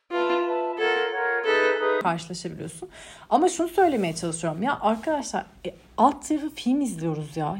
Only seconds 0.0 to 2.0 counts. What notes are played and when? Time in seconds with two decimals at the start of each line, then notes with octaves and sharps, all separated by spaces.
0.11 F4 B4 E5 A5
0.45 B4 E5 A5
0.78 F4 A4 A#4 C#5 F#5
1.11 F4 A#4 C#5 F#5
1.44 D#4 G#4 A4 B4 E5
1.78 D#4 G#4 B4 E5